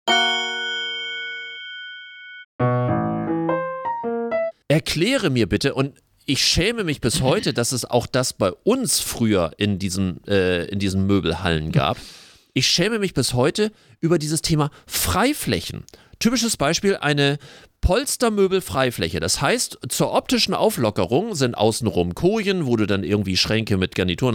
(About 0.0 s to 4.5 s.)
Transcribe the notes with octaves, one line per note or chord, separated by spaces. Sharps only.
A#3 F#4 F#6 C#7 G7
B2
A1
E3
C5
A#5
A#3
E5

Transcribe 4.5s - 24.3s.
erkläre mir bitte, und ich schäme mich bis heute, dass es auch das bei uns früher in diesen, äh, in diesen Möbelhallen gab. Ich schäme mich bis heute über dieses Thema Freiflächen. Typisches Beispiel, eine Polstermöbel-Freifläche. Das heißt, zur optischen Auflockerung sind außenrum Kojen, wo du dann irgendwie Schränke mit Garnituren